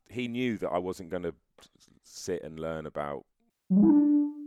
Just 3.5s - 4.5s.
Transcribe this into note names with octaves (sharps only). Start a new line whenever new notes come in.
F#3
G#3
E4
D4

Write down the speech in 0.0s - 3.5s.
He knew that I wasn't going to sit and learn about